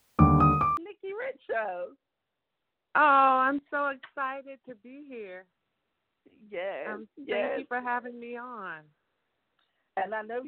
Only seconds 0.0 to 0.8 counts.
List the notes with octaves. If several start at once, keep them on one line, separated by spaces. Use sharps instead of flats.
D#2 D3 G3 D6
D#6
D6